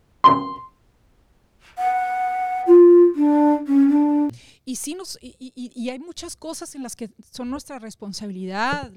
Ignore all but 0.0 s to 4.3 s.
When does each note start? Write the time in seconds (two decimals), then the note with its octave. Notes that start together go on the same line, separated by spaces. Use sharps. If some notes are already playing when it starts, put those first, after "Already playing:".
0.24 C6
1.78 F#5
2.67 F4
3.15 D4
3.67 C#4
3.89 D4